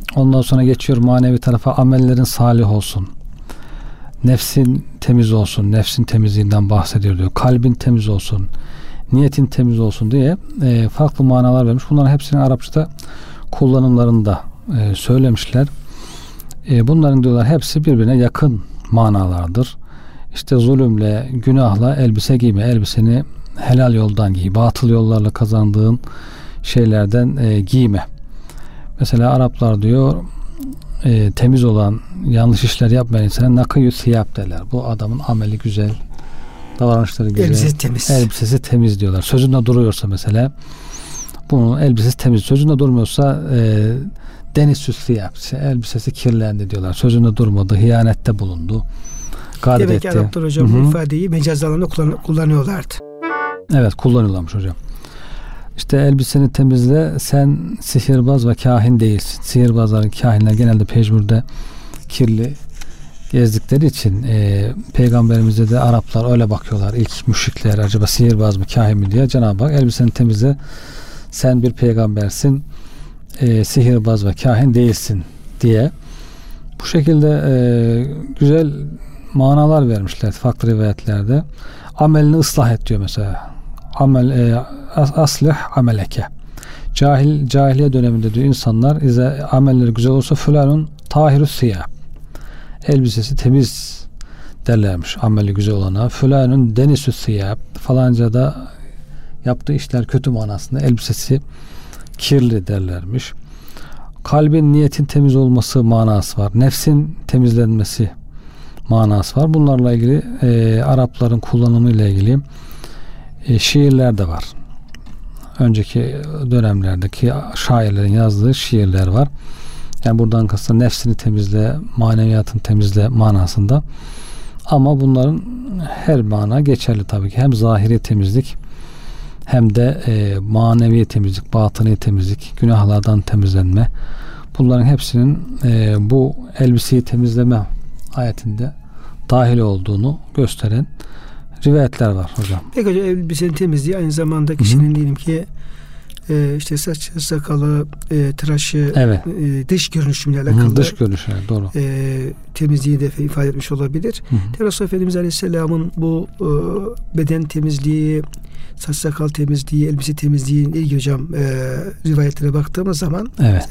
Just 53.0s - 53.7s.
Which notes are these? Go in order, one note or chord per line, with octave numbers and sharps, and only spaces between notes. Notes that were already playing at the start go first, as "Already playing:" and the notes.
Already playing: D3
E4
F#2 D4 F#4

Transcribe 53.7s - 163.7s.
Evet kullanıyorlarmış hocam. İşte elbiseni temizle sen sihirbaz ve kahin değilsin. Sihirbazların kahinler genelde pejmürde kirli gezdikleri için e, peygamberimize de Araplar öyle bakıyorlar. İlk müşrikler acaba sihirbaz mı kahin mi diye Cenab-ı Hak elbiseni temizle sen bir peygambersin e, sihirbaz ve kahin değilsin diye bu şekilde e, güzel manalar vermişler farklı rivayetlerde. Amelini ıslah et diyor mesela. Amel e, aslih ameleke. Cahil cahiliye döneminde diyor insanlar ize amelleri güzel olsa fulanun tahiru siyah. Elbisesi temiz derlermiş ameli güzel olana. Fulanun denisü siyah. Falanca da yaptığı işler kötü manasında elbisesi kirli derlermiş. Kalbin niyetin temiz olması manası var. Nefsin temizlenmesi manası var. Bunlarla ilgili e, Arapların kullanımı ile ilgili e, şiirler de var. Önceki dönemlerdeki şairlerin yazdığı şiirler var. Yani buradan kastım nefsini temizle, maneviyatın temizle manasında. Ama bunların her mana geçerli tabii ki. Hem zahiri temizlik hem de e, manevi temizlik, batıni temizlik, günahlardan temizlenme. Bunların hepsinin e, bu elbiseyi temizleme ayetinde dahil olduğunu gösteren rivayetler var hocam. Peki hocam elbisenin temizliği aynı zamanda kişinin Hı-hı. diyelim ki e, işte saç sakalı, e, tıraşı, evet. e, dış görünüşüyle alakalı. Hı, dış görünüşü doğru. E, temizliği de ifade etmiş olabilir. Hı Resulullah Efendimiz Aleyhisselam'ın bu e, beden temizliği, saç sakal temizliği, elbise temizliği ilgili hocam e, rivayetlere baktığımız zaman evet.